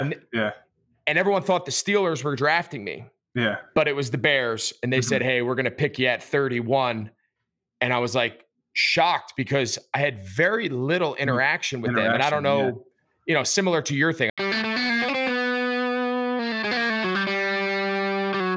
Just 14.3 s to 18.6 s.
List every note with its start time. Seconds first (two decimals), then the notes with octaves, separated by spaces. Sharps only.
14.39 G3
14.52 A3
14.64 A3
14.76 B3
14.90 A#3
15.02 B3
15.08 C#4
15.14 C4
15.27 B3
16.39 A#3
16.52 A3
16.64 G#3
16.71 B3
16.77 A#3
16.90 A3
17.04 F#3
17.15 G3
17.27 G3
18.34 G3
18.40 F#3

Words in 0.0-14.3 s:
And, yeah. And everyone thought the Steelers were drafting me. Yeah. But it was the Bears. And they mm-hmm. said, hey, we're going to pick you at 31. And I was like shocked because I had very little interaction with interaction, them. And I don't know. Yeah you know, similar to your thing.